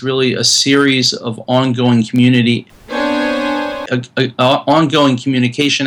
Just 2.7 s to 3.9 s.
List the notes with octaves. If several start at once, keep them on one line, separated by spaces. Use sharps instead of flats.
B3 C4 D4 C5 C#5 G#5